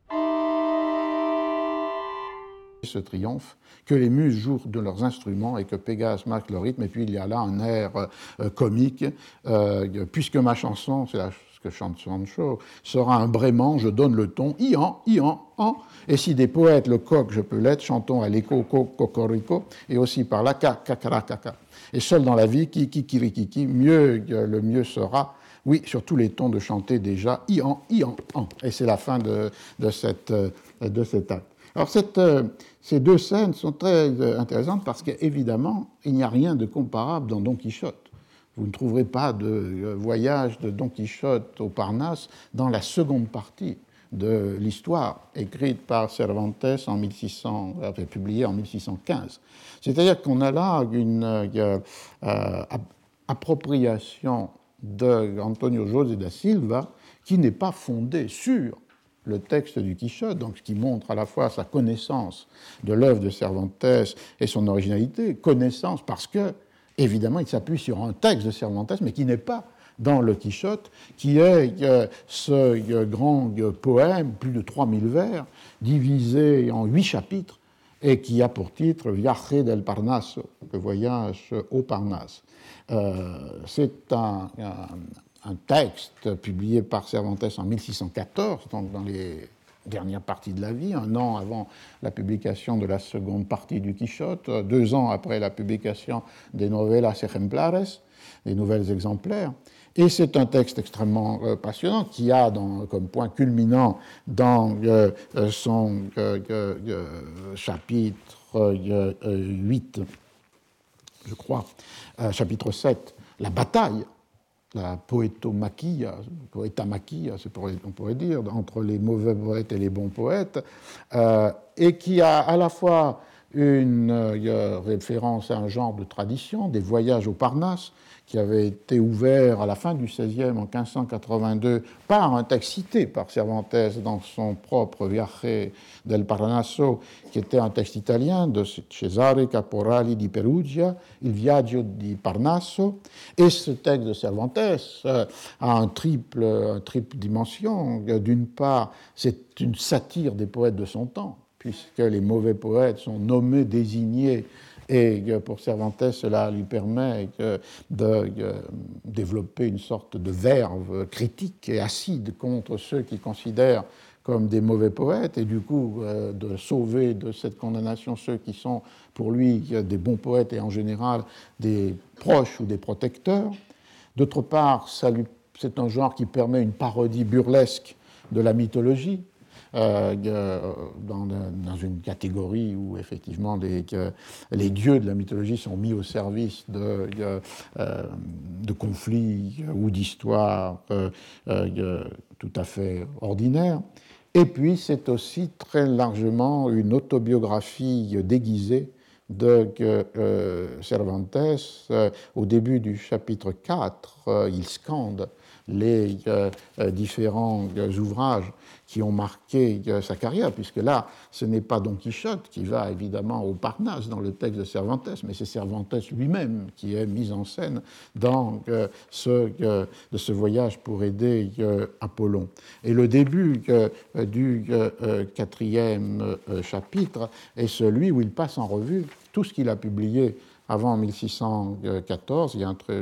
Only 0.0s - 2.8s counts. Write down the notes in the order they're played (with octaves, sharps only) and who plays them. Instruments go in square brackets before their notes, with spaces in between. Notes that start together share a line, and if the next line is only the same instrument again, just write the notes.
[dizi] D#4 [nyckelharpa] G4 [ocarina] E5 [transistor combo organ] A5 B5 C6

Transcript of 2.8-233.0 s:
ce triomphe, que les muses jouent de leurs instruments et que Pégase marque le rythme. Et puis il y a là un air euh, comique, euh, puisque ma chanson, c'est la que chante Sancho, sera un brément, je donne le ton, ian, ian, an. Et si des poètes, le coq, je peux l'être, chantons à l'écho, co, cocorico, et aussi par la ca, caca. Et seul dans la vie, qui, qui, qui, mieux, le mieux sera, oui, sur tous les tons de chanter déjà, ian, ian, an. Et c'est la fin de, de, cette, de cet acte. Alors cette, ces deux scènes sont très intéressantes parce qu'évidemment, il n'y a rien de comparable dans Don Quichotte. Vous ne trouverez pas de euh, voyage de Don Quichotte au Parnasse dans la seconde partie de l'histoire écrite par Cervantes en 1600, euh, publiée en 1615. C'est-à-dire qu'on a là une euh, appropriation de Antonio José da Silva qui n'est pas fondée sur le texte du Quichotte, donc ce qui montre à la fois sa connaissance de l'œuvre de Cervantes et son originalité, connaissance parce que évidemment, il s'appuie sur un texte de Cervantes, mais qui n'est pas dans le Quichotte, qui est euh, ce euh, grand euh, poème, plus de 3000 vers, divisé en huit chapitres, et qui a pour titre Viaje del Parnaso, le voyage au Parnasse. C'est un, texte publié par Cervantes en 1614, donc dans les dernière partie de la vie, un an avant la publication de la seconde partie du Quichotte, deux ans après la publication des novelas ejemplares, des nouvelles exemplaires. Et c'est un texte extrêmement euh, passionnant qui a comme point culminant dans euh, euh, son chapitre 8, je crois, chapitre 7, la bataille la poétomachia, poétamachia, on pourrait dire, entre les mauvais poètes et les bons poètes, et qui a à la fois une référence à un genre de tradition, des voyages au Parnasse, qui avait été ouvert à la fin du XVIe, en 1582, par un texte cité par Cervantes dans son propre Viaje del Parnaso, qui était un texte italien de Cesare Caporali di Perugia, Il Viaggio di Parnaso. Et ce texte de Cervantes euh, a un triple, triple dimension. D'une part, c'est une satire des poètes de son temps, puisque les mauvais poètes sont nommés, désignés et pour Cervantes, cela lui permet de euh, développer une sorte de verve critique et acide contre ceux qui considèrent comme des mauvais poètes, et du coup euh, de sauver de cette condamnation ceux qui sont pour lui des bons poètes et en général des proches ou des protecteurs. D'autre part, c'est un genre qui permet une parodie burlesque de la mythologie, euh, dans, dans, une catégorie où effectivement les, dieux de la mythologie sont mis au service de, euh, conflits ou d'histoires euh, tout à fait ordinaires. Et puis c'est aussi très largement une autobiographie déguisée de Cervantes. au début du chapitre 4, il scande les différents ouvrages qui ont marqué euh, sa carrière, puisque là, ce n'est pas Don Quichotte qui va évidemment au Parnasse dans le texte de Cervantes, mais c'est Cervantes lui-même qui est mis en scène dans euh, ce, euh, de ce voyage pour aider Apollon. Et le début du quatrième chapitre est celui où il passe en revue tout ce qu'il a publié avant 1614, il y a un très